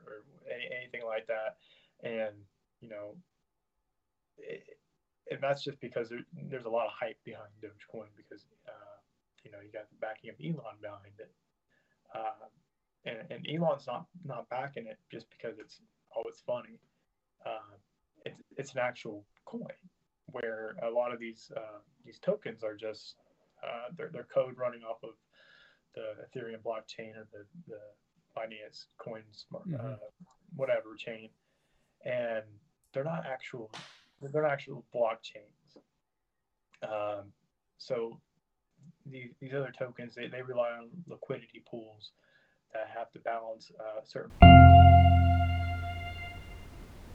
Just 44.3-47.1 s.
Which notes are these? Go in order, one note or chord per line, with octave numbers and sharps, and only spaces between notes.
F2 C3 F5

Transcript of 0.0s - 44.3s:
or any, anything like that. And, you know, it, and that's just because there, there's a lot of hype behind Dogecoin because, uh, you know, you got the backing of Elon behind it. Uh, and, and Elon's not, not backing it just because it's, oh, it's funny. Uh, it's, it's an actual coin where a lot of these, uh, these tokens are just, uh, they're, they're code running off of the Ethereum blockchain or the, the Binance coins, mm-hmm. uh, whatever chain, and they're not actual they're not actual blockchains. Um, so these, these other tokens they, they rely on liquidity pools that have to balance uh, a certain